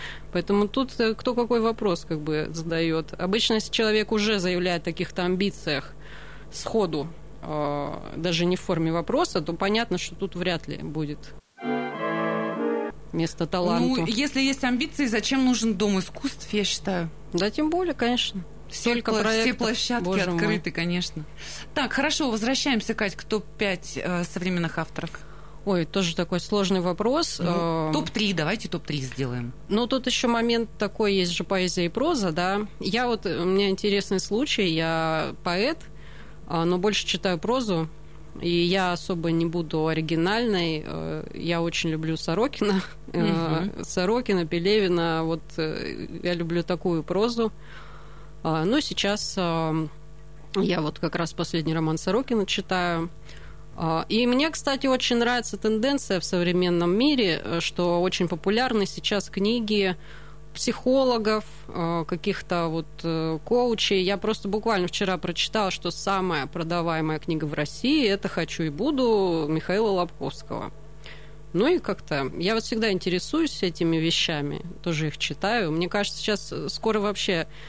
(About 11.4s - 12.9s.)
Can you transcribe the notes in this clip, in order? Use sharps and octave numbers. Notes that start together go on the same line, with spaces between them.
D3 B3 F#4 F5 G5
E3 A3 C#5 D5 E5 C6
A#3 D4 D#4 G#4 A#4